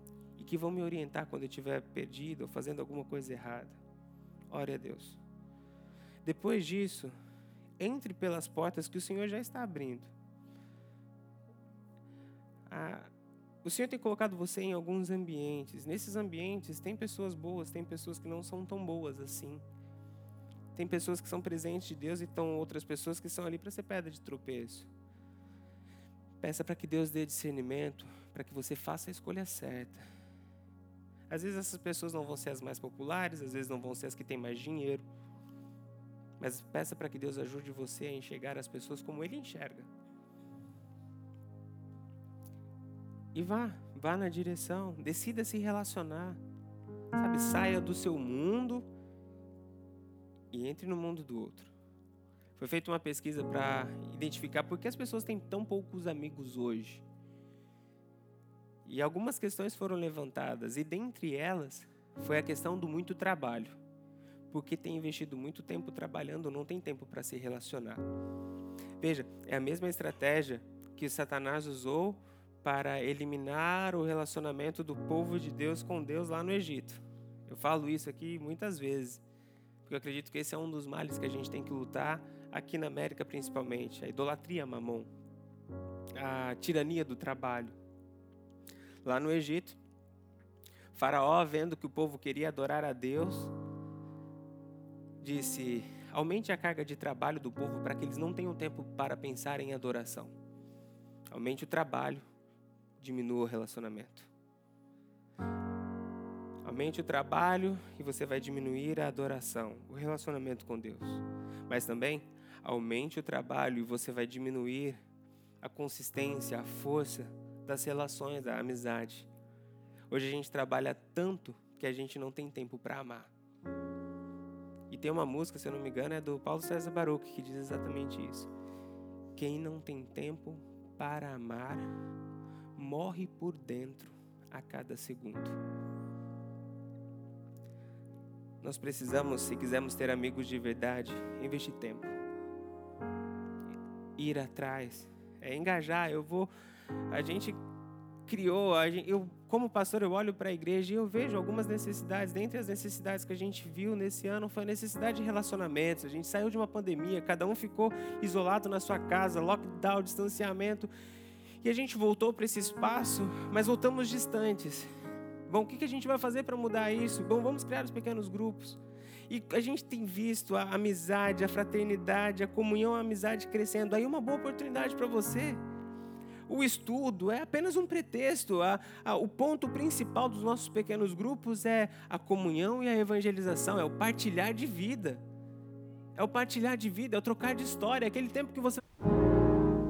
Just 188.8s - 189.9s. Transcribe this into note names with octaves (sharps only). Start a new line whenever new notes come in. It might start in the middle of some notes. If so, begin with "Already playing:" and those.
A#1 D#2 D#3 G#3